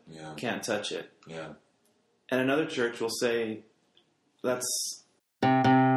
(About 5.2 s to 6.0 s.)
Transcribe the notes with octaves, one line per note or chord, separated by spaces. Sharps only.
C3
C3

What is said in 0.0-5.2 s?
yeah, Can't touch it. yeah, And another church will say that's